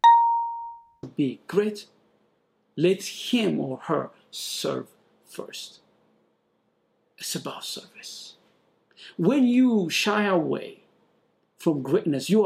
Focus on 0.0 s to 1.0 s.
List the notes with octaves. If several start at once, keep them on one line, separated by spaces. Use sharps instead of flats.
A#5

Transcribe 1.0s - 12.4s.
be great, let him or her serve first. It's about service. When you shy away from greatness, you